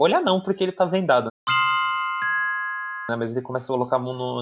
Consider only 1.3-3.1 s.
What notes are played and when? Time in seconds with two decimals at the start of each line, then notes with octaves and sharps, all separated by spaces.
1.47 C6 D#6 F6 C7 E7 F#7
2.22 G#6